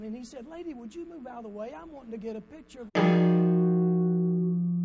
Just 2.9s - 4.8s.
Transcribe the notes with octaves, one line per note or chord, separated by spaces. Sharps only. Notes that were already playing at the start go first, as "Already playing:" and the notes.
D#3 F3 G3 F#4 G#4 D5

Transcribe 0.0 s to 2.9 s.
and he said, "Lady, would you move out of the way? I'm wanting to get a picture of